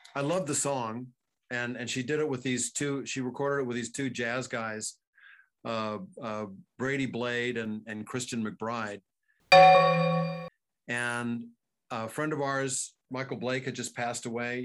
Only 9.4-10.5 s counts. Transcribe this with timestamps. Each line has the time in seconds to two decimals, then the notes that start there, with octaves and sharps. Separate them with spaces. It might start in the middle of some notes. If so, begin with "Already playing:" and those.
9.52 E3 C#5 F#5
9.75 E3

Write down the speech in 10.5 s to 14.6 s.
and a friend of ours, Michael Blake, had just passed away.